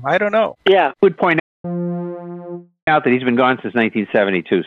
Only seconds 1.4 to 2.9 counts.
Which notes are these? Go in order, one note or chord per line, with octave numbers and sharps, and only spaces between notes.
F3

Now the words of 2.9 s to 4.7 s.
out that he's been gone since 1972,